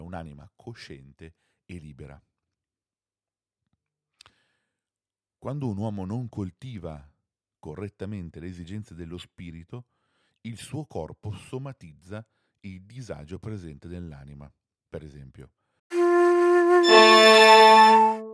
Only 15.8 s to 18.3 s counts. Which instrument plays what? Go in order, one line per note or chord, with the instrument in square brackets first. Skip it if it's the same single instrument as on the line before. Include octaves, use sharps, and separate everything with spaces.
[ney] F4
[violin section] A3 A6
[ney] A5